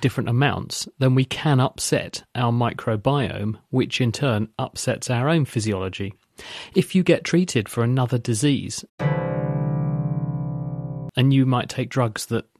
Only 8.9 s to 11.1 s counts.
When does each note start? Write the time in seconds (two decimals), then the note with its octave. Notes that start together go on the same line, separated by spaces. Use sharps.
8.99 C2 D3 E3 B4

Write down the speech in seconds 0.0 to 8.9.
different amounts, then we can upset our microbiome, which in turn upsets our own physiology. If you get treated for another disease